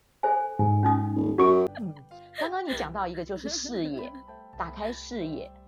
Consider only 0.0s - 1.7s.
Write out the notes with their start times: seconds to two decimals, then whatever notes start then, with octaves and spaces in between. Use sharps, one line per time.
0.23 A4 C5 G#5
0.59 G#2 G#5
0.83 C#4 D#4 D#6
1.15 D#1
1.38 F#2 F#4 C#6 D7